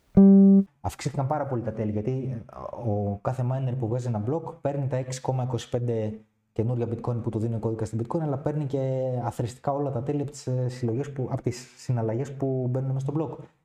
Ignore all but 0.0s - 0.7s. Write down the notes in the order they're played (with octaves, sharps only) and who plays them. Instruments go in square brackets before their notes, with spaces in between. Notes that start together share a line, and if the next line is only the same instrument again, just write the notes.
[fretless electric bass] G3